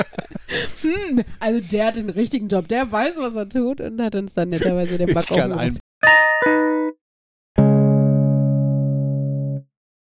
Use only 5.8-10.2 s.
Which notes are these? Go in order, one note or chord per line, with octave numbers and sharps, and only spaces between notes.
D#5 A#5 A6 A#6
D#4 B4
C#3 G#3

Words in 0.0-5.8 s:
hm, also der hat den richtigen Job, der weiß, was er tut und hat uns dann netterweise den Ich Backofen kann einen.